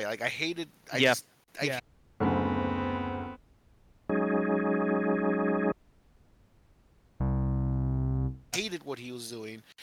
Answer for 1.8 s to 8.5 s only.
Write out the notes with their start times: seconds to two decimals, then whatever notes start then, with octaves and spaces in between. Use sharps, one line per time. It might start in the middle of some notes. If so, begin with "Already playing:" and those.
2.20 F#1 D2 B3 C4
4.09 F#3 G#3 C#4 D#4 G#4
7.20 C2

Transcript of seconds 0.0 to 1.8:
Like I hated, I Yeah. just, I Yeah.